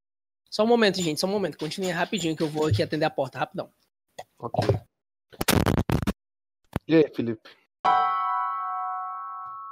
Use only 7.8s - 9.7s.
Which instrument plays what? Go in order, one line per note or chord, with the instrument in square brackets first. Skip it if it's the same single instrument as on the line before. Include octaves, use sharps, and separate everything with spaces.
[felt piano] F#5 G5 B5 [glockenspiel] C#6 E6